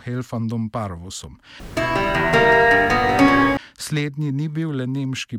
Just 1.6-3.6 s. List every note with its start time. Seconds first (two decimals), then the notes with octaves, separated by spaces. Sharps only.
1.77 B2 E4
1.96 G3
2.15 E2
2.33 G3 A#3
2.52 G3
2.71 G2
2.90 A#2 B3
3.09 G3
3.19 C#4
3.28 A#2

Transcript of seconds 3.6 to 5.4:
Slednji ni bil le nemški